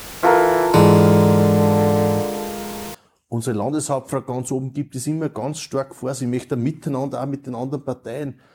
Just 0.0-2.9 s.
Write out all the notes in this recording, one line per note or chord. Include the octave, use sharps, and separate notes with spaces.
E3 F4 A4 A#4
G#2 D3 E3 G#3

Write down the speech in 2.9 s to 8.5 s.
Unsere Landeshauptfrau ganz oben gibt es immer ganz stark vor. Sie möchte miteinander, auch mit den anderen Parteien,